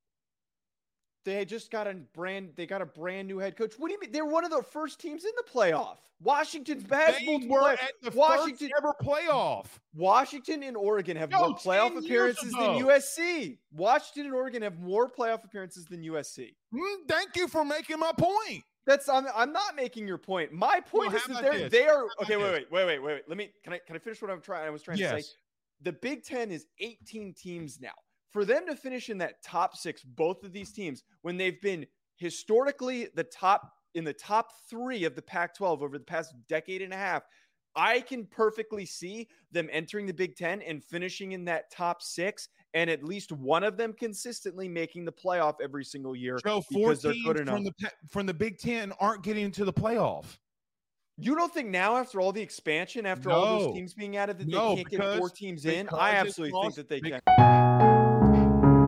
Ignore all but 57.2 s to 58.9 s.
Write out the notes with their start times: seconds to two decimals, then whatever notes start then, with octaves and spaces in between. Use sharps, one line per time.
57.27 F#5
57.38 B2 G#5
57.80 A3 G#5
58.21 C#2
58.63 C#3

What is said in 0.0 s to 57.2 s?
They just got a brand. They got a brand new head coach. What do you mean? They're one of the first teams in the playoff. Washington's bad. They were at the Washington, first ever playoff. Washington and Oregon have more playoff appearances than USC. Washington and Oregon have more playoff appearances than USC. Mm, thank you for making my point. That's I'm, I'm not making your point. My point Well, is that they're they are okay. Wait, wait, wait, wait, wait, wait. Let me can I can I finish what I'm trying? I was trying to say. The Big Ten is 18 teams now. For them to finish in that top six, both of these teams, when they've been historically the top in the top three of the Pac-12 over the past decade and a half, I can perfectly see them entering the Big Ten and finishing in that top six, and at least one of them consistently making the playoff every single year. Joe, four because they're teams good enough. from the from the Big Ten aren't getting into the playoff. You don't think now, after all the expansion, after all those teams being added, that No, they can't get four teams in? I absolutely Ross- think that they can.